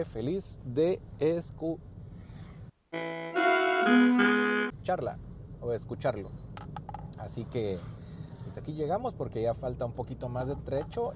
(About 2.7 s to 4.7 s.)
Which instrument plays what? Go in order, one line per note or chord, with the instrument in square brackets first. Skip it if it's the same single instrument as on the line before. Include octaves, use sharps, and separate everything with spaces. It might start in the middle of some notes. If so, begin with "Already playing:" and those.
[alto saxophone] E3
[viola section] E4 F5 [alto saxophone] F#4
[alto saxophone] G#3 [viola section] B3
[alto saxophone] G#3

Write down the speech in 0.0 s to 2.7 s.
feliz de escucharla